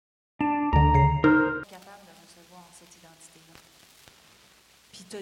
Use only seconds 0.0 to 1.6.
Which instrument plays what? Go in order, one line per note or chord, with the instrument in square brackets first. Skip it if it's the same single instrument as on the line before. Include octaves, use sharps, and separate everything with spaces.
[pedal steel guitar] D4 [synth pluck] E7
[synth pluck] D2 D3 [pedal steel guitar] A#5
[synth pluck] C#3 C7
[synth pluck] D#4 [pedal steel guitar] A#4 C5 F6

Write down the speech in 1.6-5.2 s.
capable de recevoir cette identité-là. Puis tu as